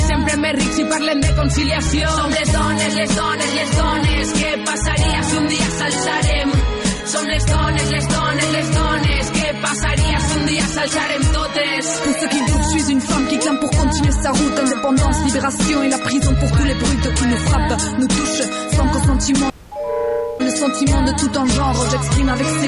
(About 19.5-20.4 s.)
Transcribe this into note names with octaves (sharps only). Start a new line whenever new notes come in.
A4 A#4 D5 G#5 B5